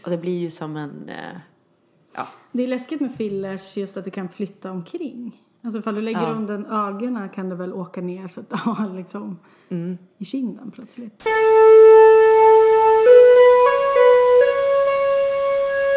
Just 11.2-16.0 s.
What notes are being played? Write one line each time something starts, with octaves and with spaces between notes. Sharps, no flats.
A4
B4
B4
C#5
B4
C#5
C#5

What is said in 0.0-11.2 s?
Och det blir ju som en, eh, ja, Det är läskigt med fillers just att det kan flytta omkring. Alltså ifall du lägger Ja. under ögonen kan det väl åka ner så att det har liksom i kinden plötsligt.